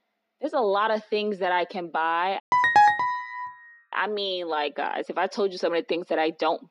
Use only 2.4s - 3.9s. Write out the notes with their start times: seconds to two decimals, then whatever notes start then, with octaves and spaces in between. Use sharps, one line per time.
2.52 B5
2.64 A#6
2.76 G#5
2.88 A#6
2.99 B5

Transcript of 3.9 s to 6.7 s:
I mean, like, guys, if I told you some of the things that I don't